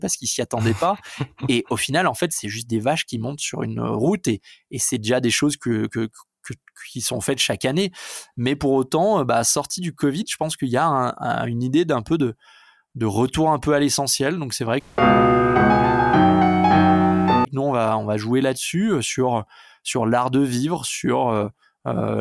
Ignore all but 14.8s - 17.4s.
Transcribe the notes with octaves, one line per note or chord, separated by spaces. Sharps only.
C#2 B2 F5
C#2 B2 F#5
G#5
A5
G#5
F#2 D#3 G5
F#5
G#5
F#2 D#3 G5
B2 A5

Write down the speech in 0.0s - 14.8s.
parce qu'il s'y attendait pas. et au final, en fait, c'est juste des vaches qui montent sur une route et, et c'est déjà des choses que, que, qui sont faites chaque année. Mais pour autant, bah, sorti du Covid, je pense qu'il y a une idée d'un peu de, de retour un peu à l'essentiel. Donc c'est vrai